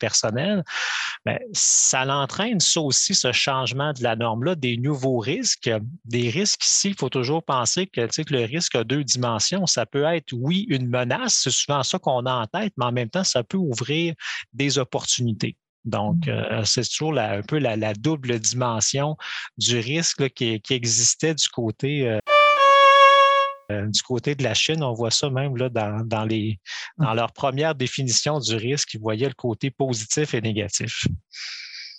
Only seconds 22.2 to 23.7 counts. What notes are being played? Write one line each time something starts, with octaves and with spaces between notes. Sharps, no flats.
D5
C#5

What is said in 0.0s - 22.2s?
personnelles. Mais ça l'entraîne ça aussi ce changement de la norme là, des nouveaux risques, des risques ici. Il faut toujours penser que, le risque a deux dimensions. Ça peut être oui une menace, c'est souvent ça qu'on a en tête, mais en même temps ça peut ouvrir des opportunités. Donc, mmh. c'est toujours un peu la, double dimension du risque qui, existait du côté,